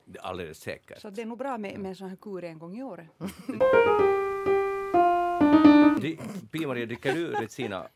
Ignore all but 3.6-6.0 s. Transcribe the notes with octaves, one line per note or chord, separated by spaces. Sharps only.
C5
A#4
G#4
G4
G4
F4
D4
D#4
D4
D#4